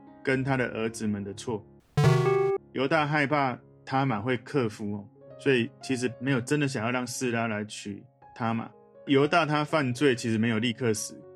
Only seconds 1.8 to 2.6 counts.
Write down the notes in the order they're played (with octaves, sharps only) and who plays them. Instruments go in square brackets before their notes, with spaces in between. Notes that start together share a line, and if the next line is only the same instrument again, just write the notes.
[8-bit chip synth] D3
[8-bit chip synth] C3 D#3 [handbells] F#4
[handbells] G4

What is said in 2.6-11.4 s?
犹大害怕他玛会克服哦，所以其实没有真的想要让示拉来娶他玛。犹大他犯罪其实没有立刻死，